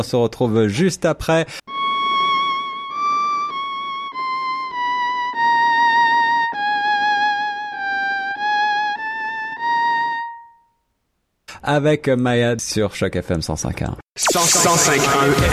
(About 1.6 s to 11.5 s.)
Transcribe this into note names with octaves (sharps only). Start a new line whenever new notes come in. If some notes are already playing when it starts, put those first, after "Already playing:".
C#6
D6
C#6
C6
B5
A#5
G#5
G5
G#5
A5
A#5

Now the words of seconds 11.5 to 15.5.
avec Maya sur Choc FM 105.1. 105.1